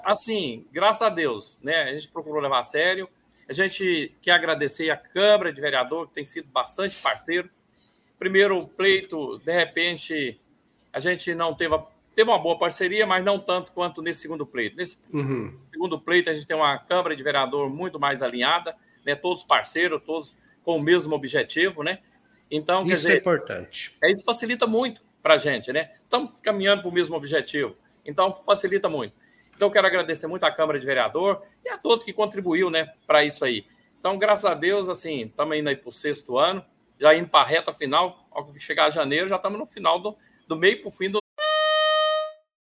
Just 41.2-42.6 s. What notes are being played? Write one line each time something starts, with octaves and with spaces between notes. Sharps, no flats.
D#5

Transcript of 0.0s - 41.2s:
assim, graças a Deus, né, a gente procurou levar a sério. A gente quer agradecer a Câmara de Vereador, que tem sido bastante parceiro. Primeiro pleito, de repente, a gente não teve, teve uma boa parceria, mas não tanto quanto nesse segundo pleito. Nesse uhum. segundo pleito, a gente tem uma Câmara de Vereador muito mais alinhada, né, todos parceiros, todos com o mesmo objetivo, né? Então, isso dizer, é importante. É, isso facilita muito para a gente, né? Estamos caminhando para o mesmo objetivo. Então, facilita muito. Então, quero agradecer muito à Câmara de Vereador e a todos que contribuiu, né, para isso aí. Então, graças a Deus, assim, estamos indo aí para o sexto ano, já indo para a reta final. Ao chegar a janeiro, já estamos no final do, do meio para o fim do